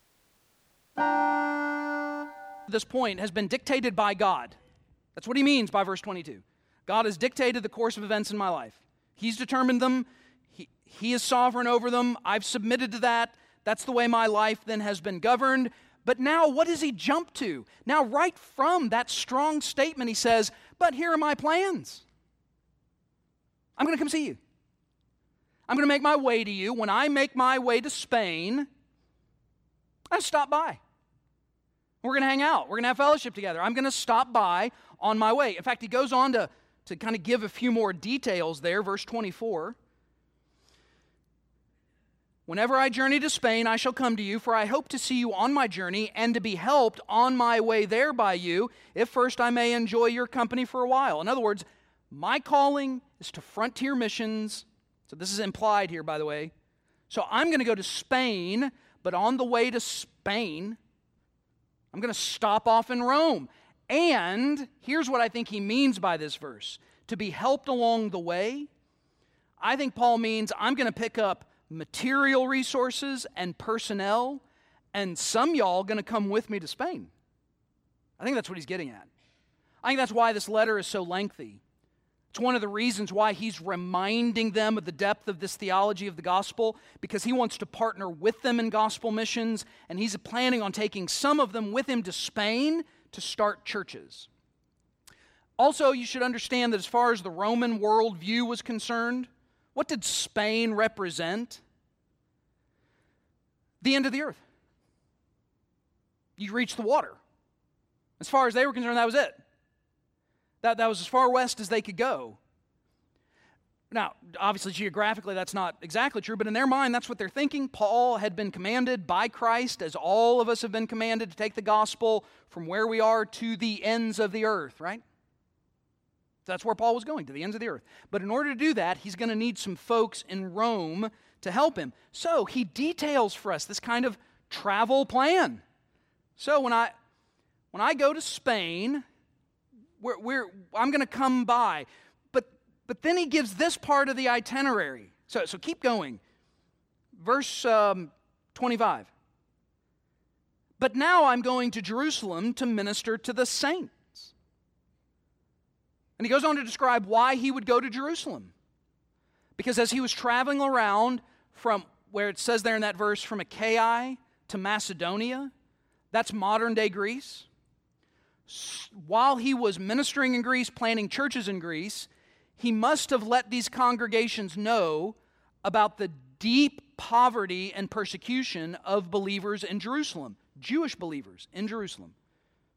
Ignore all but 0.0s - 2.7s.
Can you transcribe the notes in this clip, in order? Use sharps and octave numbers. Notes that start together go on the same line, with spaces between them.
D4 G5 A#5